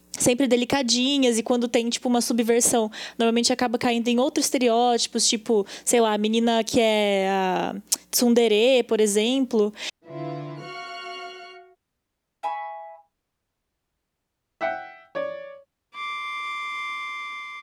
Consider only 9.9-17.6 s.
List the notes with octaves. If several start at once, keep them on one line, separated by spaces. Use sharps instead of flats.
D3 E3 E4 F4 E5
F#4 F5 C#6 F6 F#6
E5 G#5 B5 C#6
E5 F#5 G5
C#5 D5
C6 D6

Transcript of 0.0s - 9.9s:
sempre delicadinhas e quando tem tipo uma subversão, normalmente acaba caindo em outros estereótipos, tipo, sei lá, a menina que é a tsundere, por exemplo.